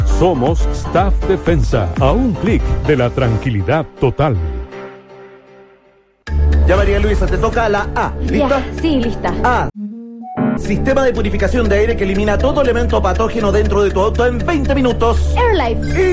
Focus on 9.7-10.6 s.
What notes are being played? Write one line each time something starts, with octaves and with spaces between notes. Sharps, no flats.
G#3
A#3
F#5
D2 B2 F#3 A3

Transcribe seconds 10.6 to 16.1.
Sistema de purificación de aire que elimina todo elemento patógeno dentro de tu auto en 20 minutos. Airlife.